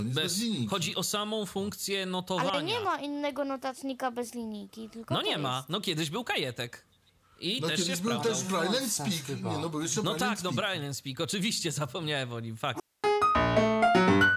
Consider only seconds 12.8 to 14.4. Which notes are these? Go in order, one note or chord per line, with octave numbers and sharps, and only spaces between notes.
G#4
D#6
A#1
A3
F5
F#3
G2
F#6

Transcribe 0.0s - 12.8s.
on jest bez, Bez, linijki. chodzi o samą funkcję notowania. Ale nie ma innego notatnika bez linijki, tylko No nie ma. jest. No kiedyś był kajetek. I No też kiedyś był sprawdzał. też Włosach Speak. chyba. Nie, no był jeszcze No Braille and tak, no Speak. Braille and Speak, oczywiście zapomniałem o nim, fakt.